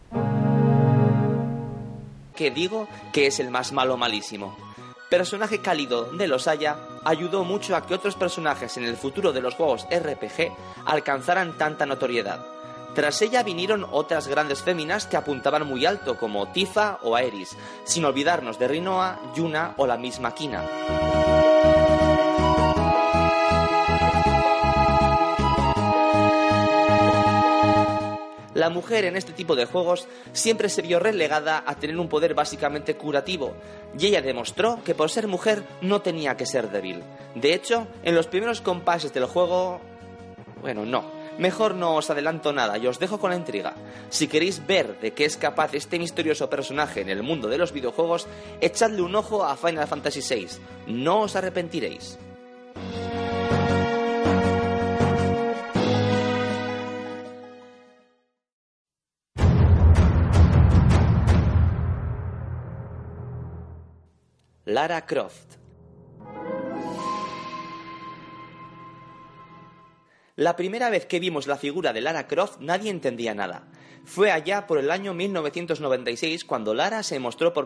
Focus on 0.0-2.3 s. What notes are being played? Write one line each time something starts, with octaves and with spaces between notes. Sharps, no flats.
A#2 C#3 G#3 A#3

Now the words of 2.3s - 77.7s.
qué digo que es el más malo malísimo. Personaje cálido de los Haya, ayudó mucho a que otros personajes en el futuro de los juegos RPG alcanzaran tanta notoriedad. Tras ella vinieron otras grandes féminas que apuntaban muy alto, como Tifa o Aeris, sin olvidarnos de Rinoa, Yuna o la misma Kina. La mujer en este tipo de juegos siempre se vio relegada a tener un poder básicamente curativo, y ella demostró que por ser mujer no tenía que ser débil. De hecho, en los primeros compases del juego... Bueno, no, Mejor no os adelanto nada y os dejo con la intriga. Si queréis ver de qué es capaz este misterioso personaje en el mundo de los videojuegos, echadle un ojo a Final Fantasy VI. No os arrepentiréis. Lara Croft La primera vez que vimos la figura de Lara Croft nadie entendía nada. Fue allá por el año 1996 cuando Lara se mostró por